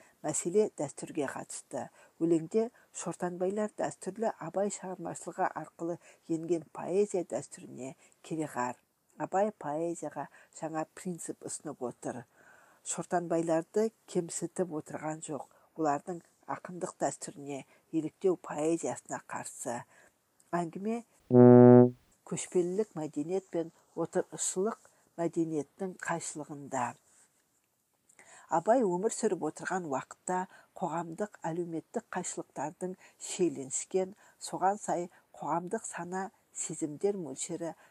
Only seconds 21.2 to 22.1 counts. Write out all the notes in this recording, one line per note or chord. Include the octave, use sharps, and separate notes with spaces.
B2